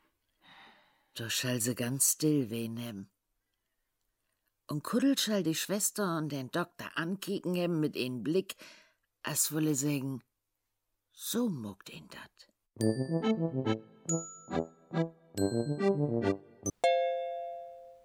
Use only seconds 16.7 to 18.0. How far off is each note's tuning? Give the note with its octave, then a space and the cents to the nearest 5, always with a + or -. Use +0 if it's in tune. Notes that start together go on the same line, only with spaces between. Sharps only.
C5 +0 F5 -30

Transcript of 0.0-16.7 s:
Da schall sie ganz still wen haben. Und Kuddel schall die Schwester und den Doktor ankicken haben mit einem Blick, als wolle sagen, so muckt ihn dat. Thank you.